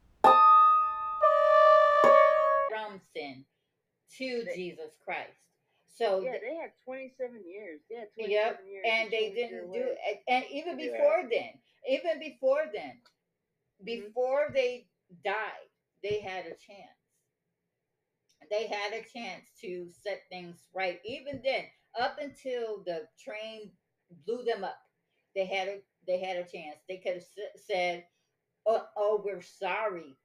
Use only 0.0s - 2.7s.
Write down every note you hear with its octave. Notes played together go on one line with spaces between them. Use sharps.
A5 D#6
D5 D#5
C#5